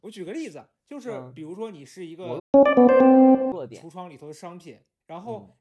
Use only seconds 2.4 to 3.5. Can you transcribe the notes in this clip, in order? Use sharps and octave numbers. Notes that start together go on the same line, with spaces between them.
C#4
D5
B3
C5
C4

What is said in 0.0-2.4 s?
我举个例子，就是嗯比如说你是一个